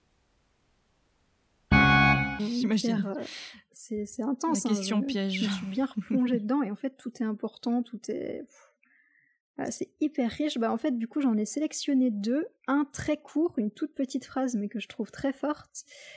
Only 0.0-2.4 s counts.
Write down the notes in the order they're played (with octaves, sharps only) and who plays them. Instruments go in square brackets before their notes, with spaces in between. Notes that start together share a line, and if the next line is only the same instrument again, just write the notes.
[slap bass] C#2 C3 [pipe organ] F#5 G#5 C#6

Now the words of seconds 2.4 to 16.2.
sont hyper, euh, c'est, intense. La question hein, piège. Je, suis bien replongée dedans et en fait tout est important, tout est. c'est hyper riche. Bah en fait, du coup, j'en ai sélectionné deux. Un très court, une toute petite phrase, mais que je trouve très forte.